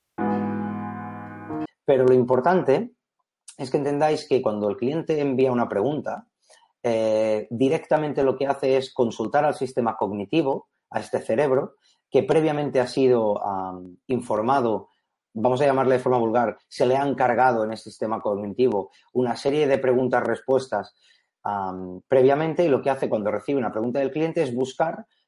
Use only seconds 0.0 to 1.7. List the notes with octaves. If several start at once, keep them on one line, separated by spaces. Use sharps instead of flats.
G#2 E3 G#3 B3 F#4
D#3 A#3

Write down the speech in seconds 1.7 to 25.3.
Pero lo importante es que entendáis que cuando el cliente envía una pregunta, eh, directamente lo que hace es consultar al sistema cognitivo a este cerebro que previamente ha sido informado, vamos a llamarle de forma vulgar, se le han cargado en este sistema cognitivo una serie de preguntas-respuestas previamente y lo que hace cuando recibe una pregunta del cliente es buscar